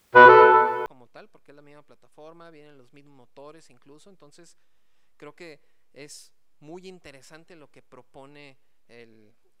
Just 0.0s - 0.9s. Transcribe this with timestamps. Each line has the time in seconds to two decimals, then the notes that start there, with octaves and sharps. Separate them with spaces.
0.15 B2 B4
0.28 A4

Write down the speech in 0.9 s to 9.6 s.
como tal, porque es la misma plataforma, vienen los mismos motores incluso, entonces creo que es muy interesante lo que propone el,